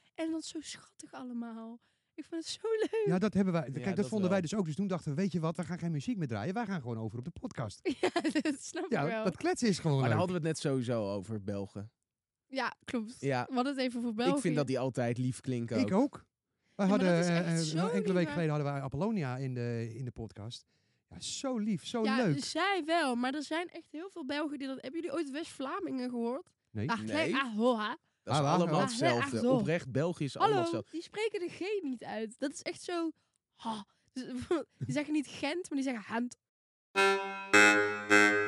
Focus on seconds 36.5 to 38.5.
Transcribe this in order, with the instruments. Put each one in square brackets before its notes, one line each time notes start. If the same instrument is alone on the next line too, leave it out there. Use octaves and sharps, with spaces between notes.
[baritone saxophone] G3
G#2
G#2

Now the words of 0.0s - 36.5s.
En dan zo schattig allemaal. Ik vind het zo leuk. Ja, dat hebben wij. Ja, Kijk, dat, dat vonden wij dus ook. Dus toen dachten we, weet je wat, we gaan geen muziek meer draaien. Wij gaan gewoon over op de podcast. Ja, dat snap ik Ja, wel. dat kletsen is gewoon Maar daar hadden we het net sowieso over, Belgen. Ja, klopt. Ja, We hadden het even voor België. ik vind dat die altijd lief klinken Ik ook. maar hadden, eh, zo enkele lief, weken geleden hadden wij Apollonia in de, in de podcast. Ja, zo lief, zo ja, leuk. zij wel. Maar er zijn echt heel veel Belgen die dat... Hebben jullie ooit West-Vlamingen gehoord? Nee? Ah, Nee. gelijk, ah, hoha. Dat is Ah, allemaal Ah, hetzelfde. ah, zo. Oprecht, allemaal Hallo, hetzelfde. die spreken de G niet uit. Dat is echt zo... Ha. Die zeggen niet Gent, maar die zeggen Hand.